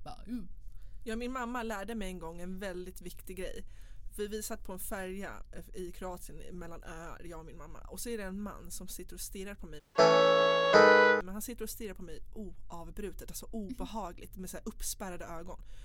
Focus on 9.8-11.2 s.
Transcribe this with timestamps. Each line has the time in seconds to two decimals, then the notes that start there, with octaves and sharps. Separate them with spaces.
9.98 E3 A3 C#4 E4 A4 C#5
10.73 G#2 D#3 G#3 D#4 A4 B4